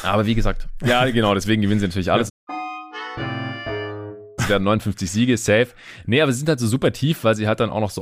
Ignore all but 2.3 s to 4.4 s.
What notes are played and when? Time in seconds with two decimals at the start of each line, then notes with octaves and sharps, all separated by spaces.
2.49 D#4 F#5 C6 D#6
2.93 B3 F#4 A4
3.17 A2 C3 F4 D5
3.66 G#2 G#4 E5